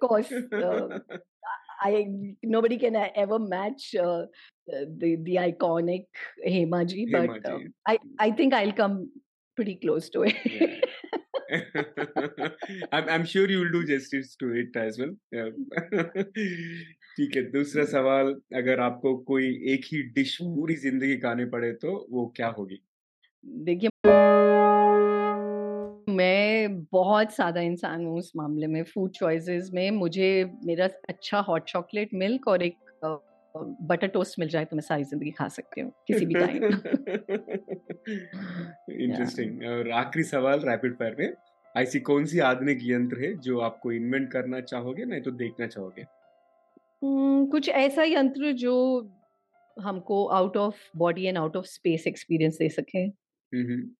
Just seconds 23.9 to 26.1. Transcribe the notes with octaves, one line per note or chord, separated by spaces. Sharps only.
G#3 G#4 D5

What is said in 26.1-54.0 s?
मैं बहुत सादा इंसान हूँ उस मामले में। फ़ूड चॉइसेस में मुझे मेरा अच्छा हॉट चॉकलेट मिल्क और एक बटर टोस्ट मिल जाए तो मैं सारी ज़िंदगी खा सकती हूँ किसी भी टाइम इंटरेस्टिंग और आखिरी सवाल रैपिड फायर में। ऐसी कौन सी आधुनिक यंत्र है जो आपको इन्वेंट करना चाहोगे नहीं तो देखना चाहोगे? हम्म, कुछ ऐसा यंत्र जो हमको out of body and out of space experience दे सके।